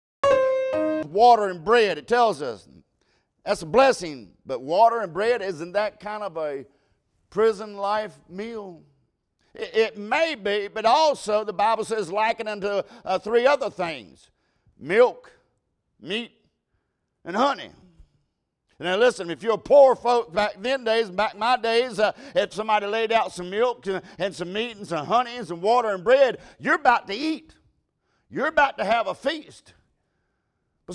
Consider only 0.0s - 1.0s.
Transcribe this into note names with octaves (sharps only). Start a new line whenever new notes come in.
C#5
C5
D#4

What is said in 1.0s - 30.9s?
water and bread. It tells us that's a blessing, but water and bread isn't that kind of a prison life meal? It, it may be, but also the Bible says liken unto uh, three other things milk, meat, and honey. Now listen, if you're poor folk back then days, back my days, uh, if somebody laid out some milk and some meat and some honey and some water and bread, you're about to eat. You're about to have a feast. But